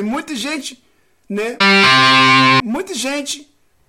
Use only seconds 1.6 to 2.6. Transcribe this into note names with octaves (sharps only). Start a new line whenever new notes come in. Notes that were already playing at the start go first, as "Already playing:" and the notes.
Already playing: G3
C3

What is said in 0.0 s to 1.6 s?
muita gente, né?